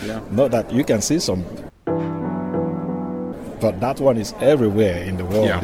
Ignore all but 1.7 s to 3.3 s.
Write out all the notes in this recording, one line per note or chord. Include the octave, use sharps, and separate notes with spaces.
G2 E3
F#3 B3
G2 E3
F#3 B3